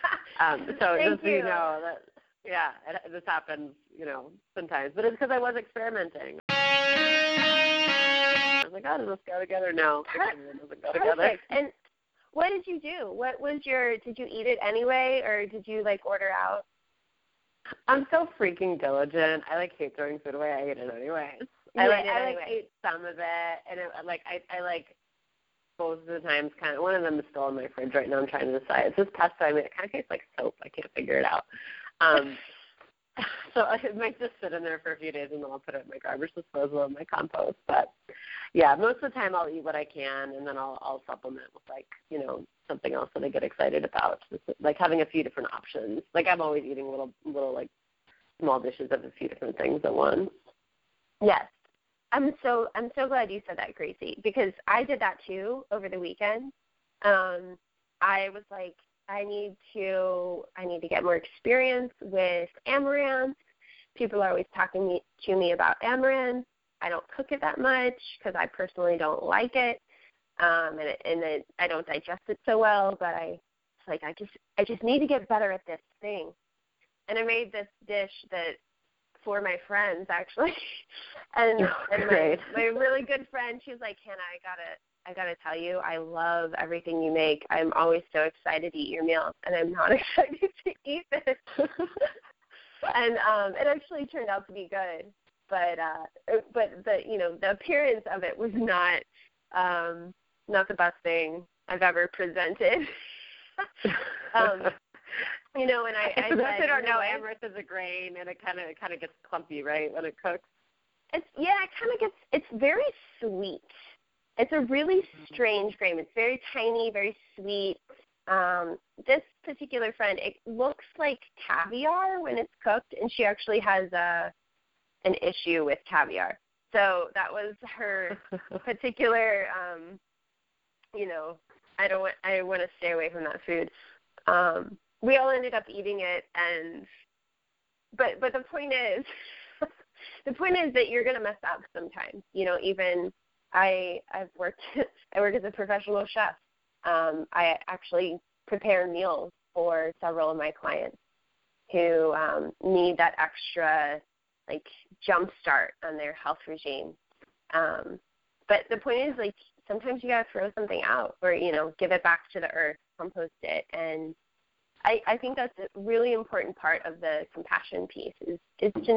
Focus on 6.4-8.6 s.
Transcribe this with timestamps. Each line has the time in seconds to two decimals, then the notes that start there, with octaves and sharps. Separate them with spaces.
6.50 C#4
6.96 D#4
7.38 C#4
7.43 D#4
7.89 C#4
8.35 C#4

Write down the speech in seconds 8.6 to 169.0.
I was like, oh, does this go together? No, it doesn't go together. And what did you do? What was your? Did you eat it anyway, or did you like order out? I'm so freaking diligent. I like hate throwing food away. I ate it anyway. I like I like ate some of it, and it, like I I like both of the times kind of one of them is still in my fridge right now. I'm trying to decide. It's this pesto. I mean, it kind of tastes like soap. I can't figure it out. Um, so it might just sit in there for a few days, and then I'll put it in my garbage disposal and my compost. But yeah, most of the time I'll eat what I can, and then I'll I'll supplement with like you know something else that I get excited about, like having a few different options. Like I'm always eating little little like small dishes of a few different things at once. Yes. I'm so I'm so glad you said that, Gracie, because I did that too over the weekend. Um, I was like, I need to I need to get more experience with amaranth. People are always talking me, to me about amaranth. I don't cook it that much because I personally don't like it, um, and it, and it, I don't digest it so well. But I it's like I just I just need to get better at this thing. And I made this dish that for my friends actually, and oh, and my my really good friend, she was like, Hannah, I gotta I gotta tell you, I love everything you make. I'm always so excited to eat your meals, and I'm not excited to eat this. and um, it actually turned out to be good, but uh, but the you know the appearance of it was not um, not the best thing I've ever presented. um, you know, and I, I those who don't know, amaranth is a grain, and it kind of it kind of gets clumpy, right, when it cooks. It's yeah, it kind of gets. It's very sweet. It's a really strange grain. It's very tiny, very sweet. Um, this particular friend, it looks like caviar when it's cooked, and she actually has a an issue with caviar. So that was her particular. Um, you know, I don't want. I want to stay away from that food. Um, we all ended up eating it and but but the point is the point is that you're going to mess up sometimes you know even i i've worked i work as a professional chef. Um i actually prepare meals for several of my clients who um need that extra like jump start on their health regime. Um but the point is like sometimes you got to throw something out or you know give it back to the earth compost it. And I, I think that's a really important part of the compassion piece is, is to